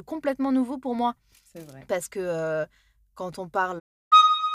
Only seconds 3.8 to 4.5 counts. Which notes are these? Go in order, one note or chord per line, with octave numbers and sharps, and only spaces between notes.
D#6